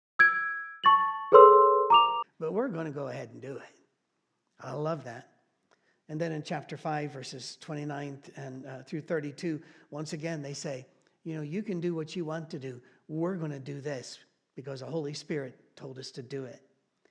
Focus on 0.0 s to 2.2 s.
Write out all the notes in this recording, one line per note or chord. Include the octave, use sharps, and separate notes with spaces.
E6 G#6 D7
A5 C#6 A6 F#7
G#4 A4 B4 C#5 C6 E6
A#5 D6 F7